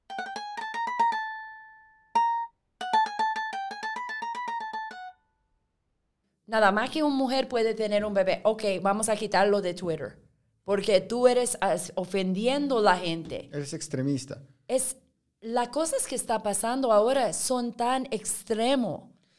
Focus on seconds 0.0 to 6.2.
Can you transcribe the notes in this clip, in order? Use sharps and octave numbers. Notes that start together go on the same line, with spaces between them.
G5
F#5
G5
G#5
A#5
A5
A#5
B5
A#5
A5
A#5
F#5
A5
G#5
A5
A5
G5
G#5
A5
B5
A5
A#5
B5
A#5
A5
A5
F#5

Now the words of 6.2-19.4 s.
Nada más que una mujer puede tener un bebé. Ok, vamos a quitarlo de Twitter porque tú eres ofendiendo a la gente. Eres extremista. Es, las cosas que está pasando ahora son tan extremo